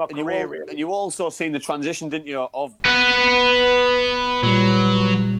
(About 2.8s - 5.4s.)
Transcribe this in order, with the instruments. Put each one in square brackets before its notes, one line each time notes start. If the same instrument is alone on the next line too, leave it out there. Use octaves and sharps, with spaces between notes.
[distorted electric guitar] B3 [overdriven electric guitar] B4 F#5
[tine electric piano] A#2 G3 [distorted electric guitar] F#3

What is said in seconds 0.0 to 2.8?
And you, career. really. and you also seen the transition, didn't you, of